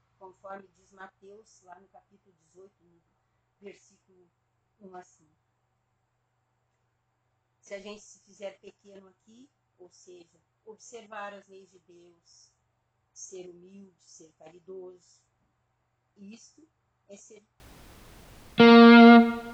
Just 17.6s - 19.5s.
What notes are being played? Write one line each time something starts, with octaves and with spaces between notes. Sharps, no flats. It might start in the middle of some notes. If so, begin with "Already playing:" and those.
A#3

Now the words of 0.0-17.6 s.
conforme diz Mateus lá no capítulo 18, no versículo 1 a 5. Se a gente se fizer pequeno aqui, ou seja, observar as leis de Deus, ser humilde, ser caridoso, isto é ser